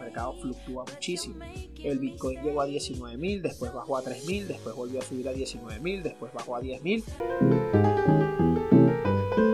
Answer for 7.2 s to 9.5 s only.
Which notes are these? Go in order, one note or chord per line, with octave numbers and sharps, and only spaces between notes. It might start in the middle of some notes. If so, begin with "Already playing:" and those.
Already playing: F4 F#4 A#4 B4
C5
C3 E3 G#3
A4
G#2 G4
G#4
G4
D#3 G#3 C#4 G#4
G4
E2 G#4
A4
C3 E3 A3 C#4 A4
A#4
G2 B4
B4
A3 C5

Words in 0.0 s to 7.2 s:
mercado fluctúa muchísimo. El Bitcoin llegó a 19 mil, después bajó a 3 mil, después volvió a subir a 19 mil, después bajó a 10 mil